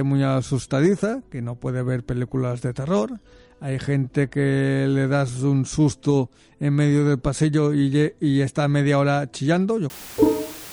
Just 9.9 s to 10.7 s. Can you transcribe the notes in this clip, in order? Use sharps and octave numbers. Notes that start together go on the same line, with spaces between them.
D#4 A4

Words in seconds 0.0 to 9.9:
muy asustadiza que no puede ver películas de terror. Hay gente que le das un susto en medio del pasillo y, y está media hora chillando. Yo